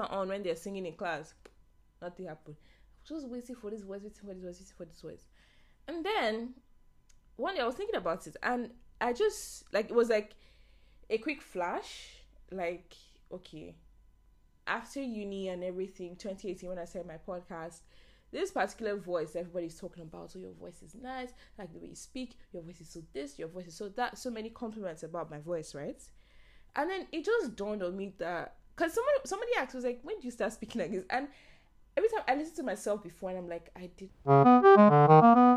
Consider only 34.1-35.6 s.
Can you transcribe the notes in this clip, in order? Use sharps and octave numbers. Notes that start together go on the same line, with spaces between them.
C#3
B3
G4
G#3
D3
D#3
A#3
B3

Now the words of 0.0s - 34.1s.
on when they're singing in class. Nothing happened. I was just waiting for this voice, waiting for this voice, waiting for this voice. And then one day I was thinking about it and I just like it was like a quick flash like okay after uni and everything 2018 when i started my podcast this particular voice everybody's talking about so your voice is nice like the way you speak your voice is so this your voice is so that so many compliments about my voice right? And then it just dawned on me that because somebody somebody asked was like when did you start speaking like this? And every time i listen to myself before and i'm like i did